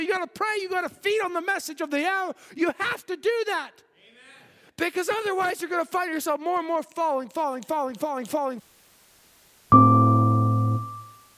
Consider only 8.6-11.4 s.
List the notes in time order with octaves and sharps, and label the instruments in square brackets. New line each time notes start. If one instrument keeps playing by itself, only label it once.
[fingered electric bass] A2 C4 [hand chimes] D6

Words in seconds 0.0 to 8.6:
You got to pray. You got to feed on the message of the hour. You have to do that. Because otherwise, you're going to find yourself more and more falling, falling, falling, falling, falling